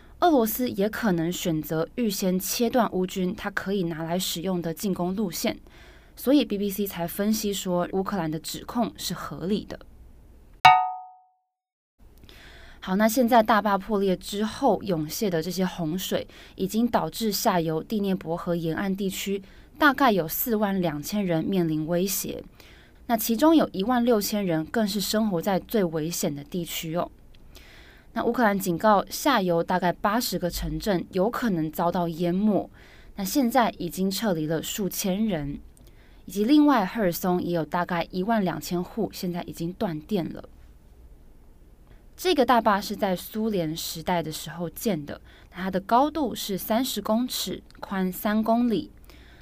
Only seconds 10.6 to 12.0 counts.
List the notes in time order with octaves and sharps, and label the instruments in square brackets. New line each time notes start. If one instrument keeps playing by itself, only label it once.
[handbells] F#5 A5 A#5 D#6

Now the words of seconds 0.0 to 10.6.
俄罗斯也可能选择预先切断乌军他可以拿来使用的进攻路线。所以 BBC 才分析说，乌克兰的指控是合理的。